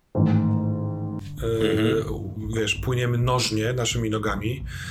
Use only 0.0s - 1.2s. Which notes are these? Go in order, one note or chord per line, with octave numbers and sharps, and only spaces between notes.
A1 G#2 D#3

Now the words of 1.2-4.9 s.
E, mhm. Wiesz, płyniemy nożnie naszymi nogami.